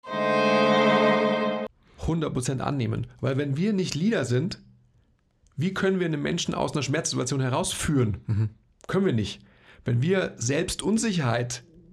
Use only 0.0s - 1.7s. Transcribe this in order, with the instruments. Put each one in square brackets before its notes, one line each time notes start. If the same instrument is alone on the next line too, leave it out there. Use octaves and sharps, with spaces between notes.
[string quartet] D3 G#3 A3 D#4 C5